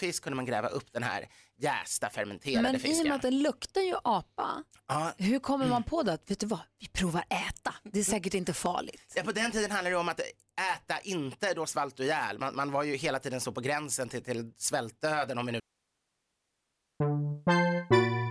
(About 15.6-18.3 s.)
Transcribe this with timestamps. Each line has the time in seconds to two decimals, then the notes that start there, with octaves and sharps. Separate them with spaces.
17.00 D3
17.47 F3 C5 A5 G6 C7
17.90 A#2 F#4 B5 A6 D7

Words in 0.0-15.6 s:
fisk kunde man gräva upp den här jästa fermenterade Men i och fisken. med att den luktar ju apa, Ja. hur kommer man på det? att, Vet du vad, vi provar äta. Det är säkert inte farligt. Ja, på den tiden handlade det om att äta inte då svalt och ihjäl. Man, man var ju hela tiden så på gränsen till, till svältdöden om vi nu